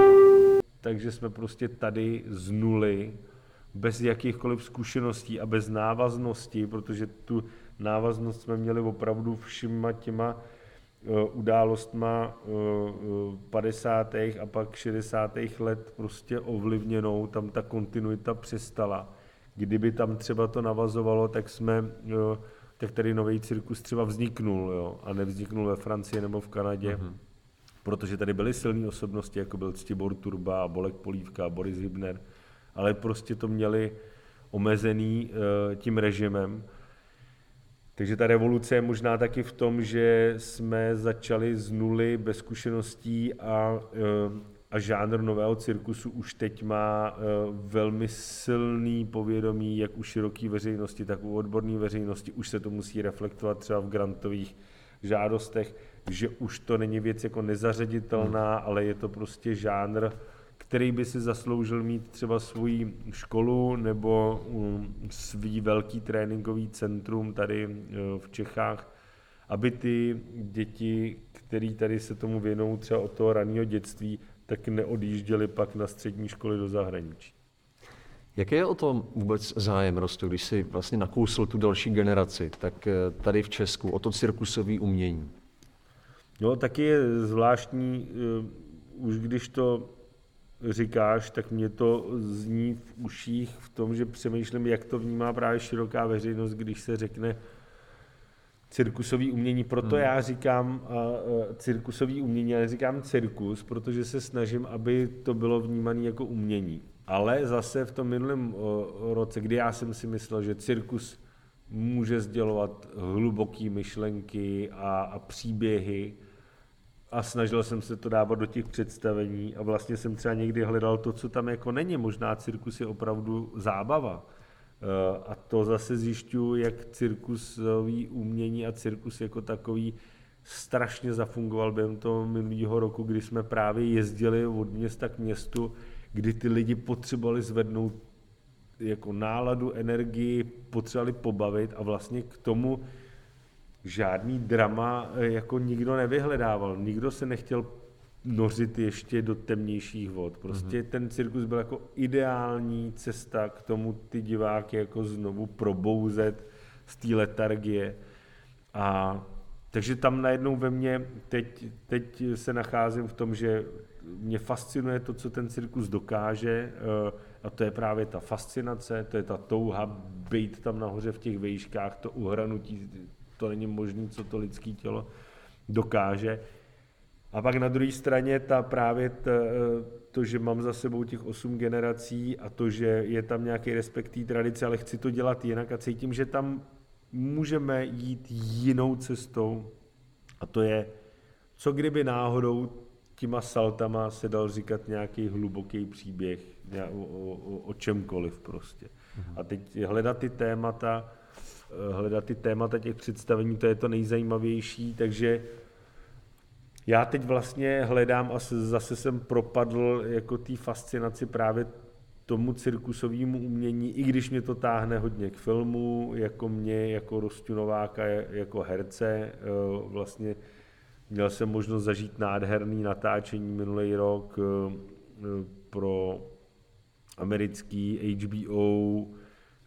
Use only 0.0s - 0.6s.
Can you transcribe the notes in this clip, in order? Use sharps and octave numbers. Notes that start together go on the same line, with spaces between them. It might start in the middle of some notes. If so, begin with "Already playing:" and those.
Already playing: G4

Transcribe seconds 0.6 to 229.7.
takže jsme prostě tady z nuly, bez jakýchkoliv zkušeností a bez návaznosti, protože tu návaznost jsme měli opravdu všima těma událostma 50. Eh, a pak 60. let prostě ovlivněnou, tam ta kontinuita přestala. Kdyby tam třeba to navazovalo, tak jsme, eh, tak tady nový cirkus třeba vzniknul, jo, a nevzniknul ve Francii nebo v Kanadě, mm-hmm. protože tady byly silné osobnosti, jako byl Ctibor Turba, Bolek Polívka, Boris Hybner, ale prostě to měli omezený tím režimem takže ta revoluce je možná taky v tom, že jsme začali z nuly bez zkušeností a, eh, a žánr nového cirkusu už teď má eh, velmi silný povědomí, jak u široké veřejnosti, tak u odborné veřejnosti. Už se to musí reflektovat třeba v grantových žádostech, že už to není věc jako nezařaditelná, ale je to prostě žánr, který by si zasloužil mít třeba svoji školu nebo um, svý velký tréninkový centrum tady uh, v Čechách, aby ty děti, který tady se tomu věnou třeba od toho raného dětství, tak neodjížděli pak na střední školy do zahraničí. Jaký je o tom vůbec zájem rostu, když si vlastně nakousl tu další generaci, tak eh, tady v Česku, o to cirkusové umění? No, taky je zvláštní, uh, už když to říkáš, tak mě to zní v uších v tom, že přemýšlím, jak to vnímá právě široká veřejnost, když se řekne cirkusový umění. Proto hmm. já říkám uh, cirkusový umění, ale říkám cirkus, protože se snažím, aby to bylo vnímané jako umění. Ale zase v tom minulém uh, roce, kdy já jsem si myslel, že cirkus může sdělovat hluboké myšlenky a, a příběhy, a snažil jsem se to dávat do těch představení a vlastně jsem třeba někdy hledal to, co tam jako není. Možná cirkus je opravdu zábava. Eh, a to zase zjišťuju, jak cirkusový umění a cirkus jako takový strašně zafungoval během toho minulého roku, kdy jsme právě jezdili od města k městu, kdy ty lidi potřebovali zvednout jako náladu, energii, potřebovali pobavit a vlastně k tomu žádný drama eh, jako nikdo nevyhledával. Nikdo se nechtěl nořit ještě do temnějších vod. Prostě mm-hmm. ten cirkus byl jako ideální cesta k tomu ty diváky jako znovu probouzet z té letargie. A takže tam najednou ve mně teď, teď se nacházím v tom, že mě fascinuje to, co ten cirkus dokáže eh, a to je právě ta fascinace, to je ta touha být tam nahoře v těch vejškách, to uhranutí to není možné, co to lidské tělo dokáže. A pak na druhé straně ta právě ta, to, že mám za sebou těch osm generací a to, že je tam nějaký respekt té tradice, ale chci to dělat jinak a cítím, že tam můžeme jít jinou cestou a to je, co kdyby náhodou těma saltama se dal říkat nějaký hluboký příběh o, o, o čemkoliv prostě. A teď hledat ty témata, hledat ty témata těch představení, to je to nejzajímavější, takže já teď vlastně hledám a zase jsem propadl jako té fascinaci právě tomu cirkusovému umění, i když mě to táhne hodně k filmu, jako mě, jako Rostunováka, jako herce. Eh, vlastně měl jsem možnost zažít nádherný natáčení minulý rok eh, pro americký HBO Eh,